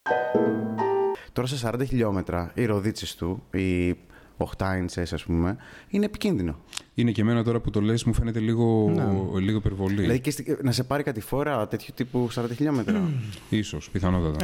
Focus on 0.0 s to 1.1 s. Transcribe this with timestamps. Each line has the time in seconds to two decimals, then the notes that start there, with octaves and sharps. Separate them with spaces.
0.06 B4 D#5 F#5 A5 G6
0.34 A3 A#3 E4 G#4 A4 B4
0.46 A2
0.78 G4 A5 A#5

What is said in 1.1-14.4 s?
Τώρα σε 40 χιλιόμετρα οι ροδίτσες του, οι 8 inches ας πούμε, είναι επικίνδυνο. Είναι και εμένα τώρα που το λες μου φαίνεται λίγο, λίγο υπερβολή. Δηλαδή και στη- να σε πάρει κατηφόρα τέτοιου τύπου 40 χιλιόμετρα. Ίσως, πιθανότατα.